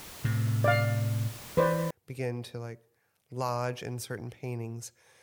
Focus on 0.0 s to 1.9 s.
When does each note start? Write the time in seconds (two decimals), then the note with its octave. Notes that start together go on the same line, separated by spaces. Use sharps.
0.24 A2 C3
0.64 D5 F5
1.57 E3 B4 C5 D5